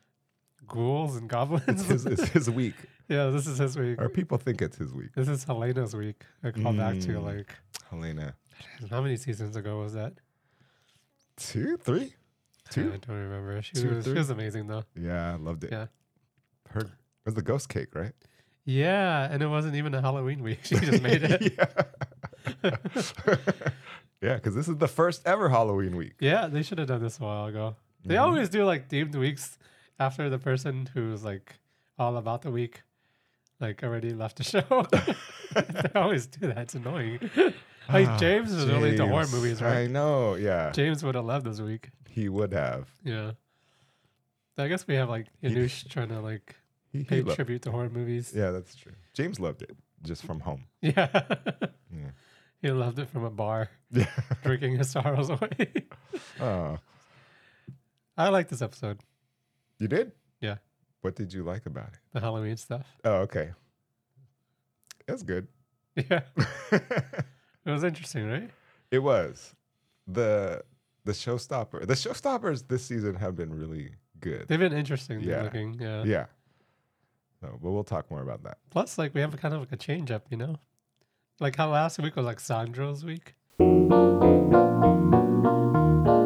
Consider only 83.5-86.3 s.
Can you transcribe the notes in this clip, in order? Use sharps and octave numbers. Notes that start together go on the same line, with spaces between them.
F2 D#3 F#3
F#2 F3 A#3 D4
F2 D3 F3 B3 D#4
A#2 F3 B3 D4 F4
F2 D#3 A#3 F4
A#2 F#3 B3 D4 F#4
B2 A#3 D4 F4
D#2 D#3 A#3 F4
A#2 G#3 D4 F4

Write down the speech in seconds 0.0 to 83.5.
ghouls and goblins. It's his, it's his week. yeah, this is his week. Or people think it's his week. This is Helena's week. I call back to like, Helena. how many seasons ago was that? Two, three? I don't remember. She Two or was, she three? was amazing though. Yeah, I loved it. Yeah. Her, it was the ghost cake, right? Yeah, and it wasn't even a Halloween week. She just made it. yeah. yeah, because this is the first ever Halloween week. yeah, they should have done this a while ago. They Mhm. always do like themed weeks after the person who's like all about the week, like already left the show. they always do that. It's annoying. Like James is really into horror movies, I know, yeah. James would have loved this week. He would have. Yeah. I guess we have like Janusz trying to like He, he pay lo- tribute to horror movies. yeah, that's true. James loved it just from home. Yeah. Yeah. he loved it from a bar, Yeah. drinking his sorrows away. Oh, I like this episode, you did? Yeah. What did you like about it? the Halloween stuff. Oh, okay. That's good. Yeah. It was interesting, right? It was the the showstopper. The showstoppers this season have been really good. They've been interesting Yeah. looking. Yeah. yeah. No, but we'll talk more about that. Plus, like, we have a kind of like a change up, you know? Like how last week was like Sandro's week.